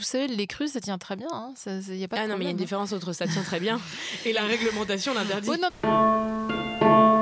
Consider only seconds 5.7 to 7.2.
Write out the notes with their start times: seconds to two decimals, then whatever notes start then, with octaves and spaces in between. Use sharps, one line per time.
5.83 A3
6.49 F5
6.81 A3